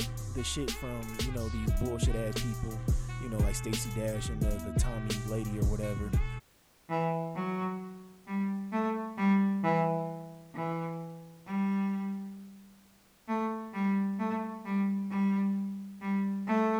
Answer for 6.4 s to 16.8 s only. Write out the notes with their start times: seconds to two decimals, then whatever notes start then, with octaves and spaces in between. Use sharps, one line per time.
6.90 E3
7.35 F#3
8.27 G3
8.72 A3
9.17 G3
9.64 E3
10.55 E3
11.46 G3
13.28 A3
13.74 G3
14.19 A3
14.65 G3
15.11 G3
16.01 G3
16.47 A3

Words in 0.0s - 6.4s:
the shit from you know these bullshit ass people, you know like Stacey Dash and the, the Tomi lady or whatever,